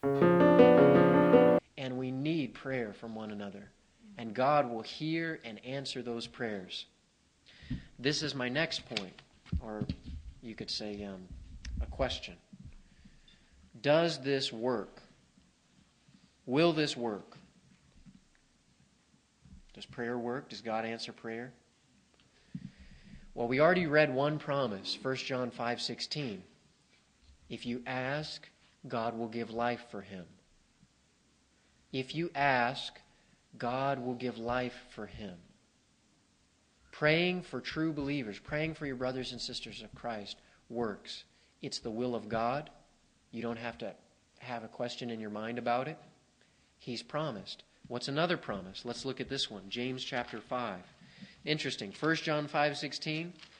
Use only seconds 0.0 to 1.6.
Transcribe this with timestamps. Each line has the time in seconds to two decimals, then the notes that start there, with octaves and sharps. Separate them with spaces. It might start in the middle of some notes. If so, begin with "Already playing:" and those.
0.03 C#3
0.22 F3
0.40 D4
0.59 B3
0.77 C#3
0.95 F3
1.14 D4
1.33 B3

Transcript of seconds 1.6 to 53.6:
and we need prayer from one another. And God will hear and answer those prayers. This is my next point, or you could say um, a question. Does this work? Will this work? Does prayer work? Does God answer prayer? Well, we already read one promise, 1 John 5:16. If you ask, God will give life for him. If you ask, God will give life for him. Praying for true believers, praying for your brothers and sisters of Christ works. It's the will of God. You don't have to have a question in your mind about it. He's promised. What's another promise? Let's look at this one. James chapter 5. Interesting. 1 John 5:16,